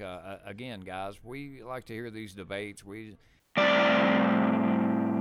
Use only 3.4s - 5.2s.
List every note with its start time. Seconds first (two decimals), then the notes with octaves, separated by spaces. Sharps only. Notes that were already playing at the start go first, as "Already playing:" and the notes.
3.57 A2 G3 C4 D5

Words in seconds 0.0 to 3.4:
Uh, uh, again, guys, we like to hear these debates. We,